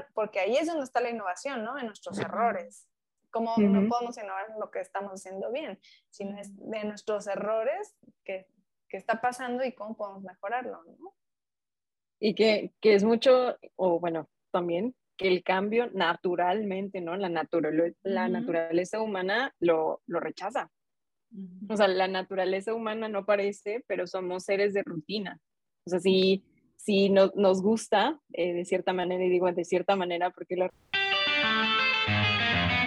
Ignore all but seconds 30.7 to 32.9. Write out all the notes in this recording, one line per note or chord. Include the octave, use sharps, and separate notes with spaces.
G4
D5
D4
A3
A4
C5
A4
G#2
G#4
A#3
F2
B3